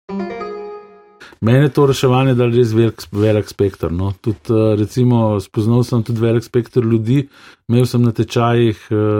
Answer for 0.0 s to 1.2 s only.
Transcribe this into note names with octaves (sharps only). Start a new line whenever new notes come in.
G3
F4
A#3
G#4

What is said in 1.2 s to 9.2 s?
meni je to reševanje dal res velik, velik spektr. No. Tud, uh, recimo, spoznal sem tudi velik spektr ljudi, imel sem na tečajih,